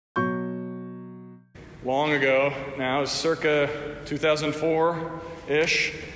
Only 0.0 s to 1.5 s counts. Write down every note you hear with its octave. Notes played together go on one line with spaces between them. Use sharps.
B2 F#3 C#6 G6